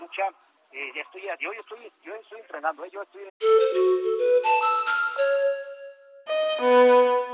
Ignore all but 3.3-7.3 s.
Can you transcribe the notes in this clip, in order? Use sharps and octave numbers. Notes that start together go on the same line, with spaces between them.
A4
C5
F#4
A4
B4
A5
E6
F6
C#5
D#5
B3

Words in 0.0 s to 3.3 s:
lucha eh, ya estoy, yo, yo estoy, yo estoy entrenando, eh, yo estoy en